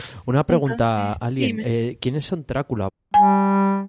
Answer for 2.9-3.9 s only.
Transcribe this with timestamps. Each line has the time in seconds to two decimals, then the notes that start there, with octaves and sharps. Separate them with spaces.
3.14 G3 G#5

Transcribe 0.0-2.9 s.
Una pregunta, Alien. eh, ¿Quiénes son Trácula?